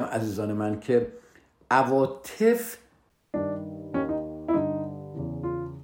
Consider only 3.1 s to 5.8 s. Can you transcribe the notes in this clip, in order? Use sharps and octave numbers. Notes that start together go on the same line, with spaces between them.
G2 D#3 D4
D#2 D#3 C#4
D#4
E4
G2 D3 D#4
E2 C#3 E3
F4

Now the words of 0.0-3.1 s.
عزیزان من که عواطف